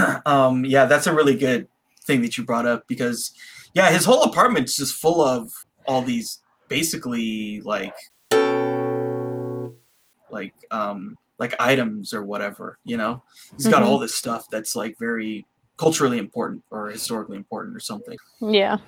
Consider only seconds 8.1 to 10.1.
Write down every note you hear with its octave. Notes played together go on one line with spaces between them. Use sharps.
B2 C#4 A4 G5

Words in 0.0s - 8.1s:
um yeah that's a really good thing that you brought up because yeah his whole apartment's just full of all these basically like